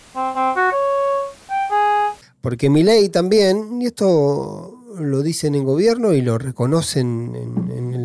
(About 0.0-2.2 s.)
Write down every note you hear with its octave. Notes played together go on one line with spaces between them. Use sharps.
C4
C4
F#4
C#5
G5
G#4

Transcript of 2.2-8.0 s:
porque Milei también, y esto lo dicen en gobierno y lo reconocen en, en